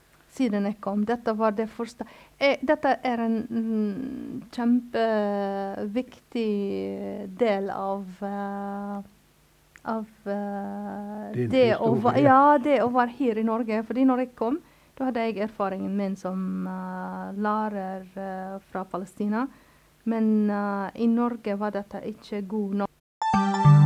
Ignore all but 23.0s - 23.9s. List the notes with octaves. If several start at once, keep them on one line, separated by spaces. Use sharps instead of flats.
A5
G3 G5
A5
D3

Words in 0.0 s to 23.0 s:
Siden jeg kom. Dette var det første. Eh, dette er en mm, kjempeviktig del av uh, av uh, det, å, ja, det å være her i Norge. Fordi når jeg kom, da hadde jeg erfaringen min som uh, lærer uh, fra Palestina. Men uh, i Norge var dette ikke god nok.